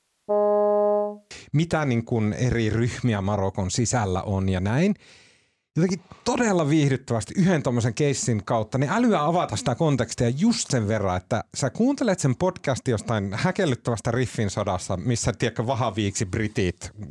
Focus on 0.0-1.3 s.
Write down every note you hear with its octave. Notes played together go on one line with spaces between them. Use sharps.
G#3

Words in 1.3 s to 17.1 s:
mitä niin kuin eri ryhmiä Marokon sisällä on ja näin jotenkin todella viihdyttävästi yhden tuommoisen keissin kautta, niin älyä avata sitä kontekstia just sen verran, että sä kuuntelet sen podcastin jostain häkellyttävästä riffin sodassa, missä tiedätkö vahaviiksi britit